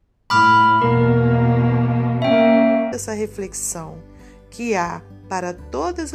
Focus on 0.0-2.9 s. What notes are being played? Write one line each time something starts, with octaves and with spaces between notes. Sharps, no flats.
A2 B5 D6 F6
E2 B2 A#3 A#4
A#3 C#4 E5 G5